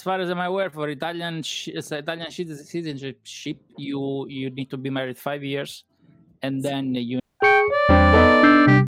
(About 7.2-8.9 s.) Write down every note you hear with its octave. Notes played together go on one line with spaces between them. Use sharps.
G#4 G5 C#6 C#7
C#5 D5
E2 G3 C4 D4
B3 D#4 A4
D4 E6 G6 C7
C3 G3 G4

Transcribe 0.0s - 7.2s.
far as I'm aware, for Italian Italian citizenship, you you need to be married five years, and then you